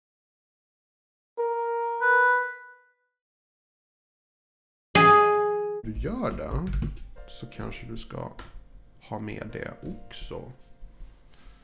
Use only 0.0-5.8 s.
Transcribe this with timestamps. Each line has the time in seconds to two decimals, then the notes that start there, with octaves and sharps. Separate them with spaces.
1.38 A#4
2.01 B4
4.95 G#4